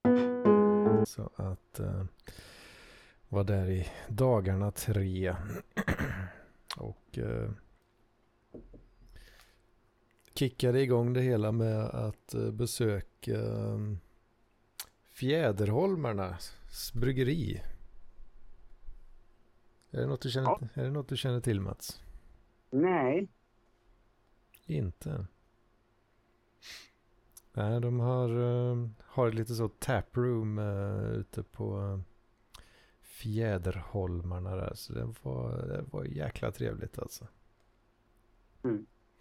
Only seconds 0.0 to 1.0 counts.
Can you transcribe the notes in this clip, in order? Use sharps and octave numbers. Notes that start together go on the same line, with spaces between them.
B3
G#3
A2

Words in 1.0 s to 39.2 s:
Så att eh, var där i dagarna tre. och eh, kickade igång det hela med att besöka eh, Fjäderholmarnas bryggeri. Är det, något du känner, Ja. är det något du känner till Mats? Nej. Inte? Nej, de har, eh, har lite så taproom uh, ute på uh, Fjäderholmarna där. Så det var, det var jäkla trevligt alltså. Mm.